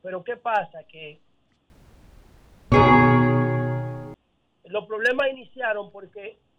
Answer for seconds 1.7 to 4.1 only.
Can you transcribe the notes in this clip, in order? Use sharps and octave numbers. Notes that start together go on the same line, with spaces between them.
B2 D#3 G#4 C#5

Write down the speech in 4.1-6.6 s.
los problemas iniciaron porque